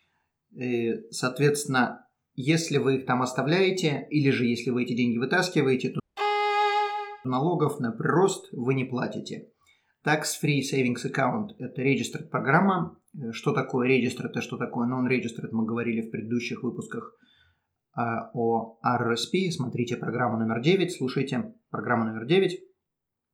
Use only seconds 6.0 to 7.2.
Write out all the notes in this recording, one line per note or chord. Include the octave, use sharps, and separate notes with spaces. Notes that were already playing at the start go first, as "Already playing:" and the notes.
G#4